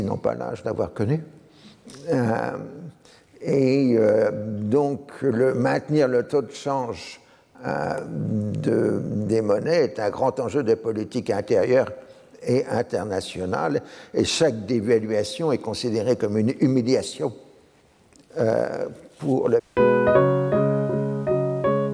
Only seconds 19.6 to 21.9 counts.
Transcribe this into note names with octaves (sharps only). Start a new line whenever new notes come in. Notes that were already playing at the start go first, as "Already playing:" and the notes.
B2 G#3 B4
D#5
C#3 F#3 C#5
C#3 G#3 D#5
C#3 G#3
C#3 F#3 D#5
C#3 G#3 C#5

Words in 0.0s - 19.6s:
n'ont pas l'âge d'avoir connue. Euh, et euh, donc, maintenir le taux de change euh, de, des monnaies est un grand enjeu de politique intérieure et internationale, et chaque dévaluation est considérée comme une humiliation pour le